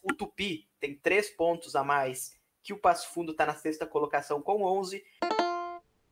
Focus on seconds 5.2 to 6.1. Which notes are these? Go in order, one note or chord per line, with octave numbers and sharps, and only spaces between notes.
F4
A4
F4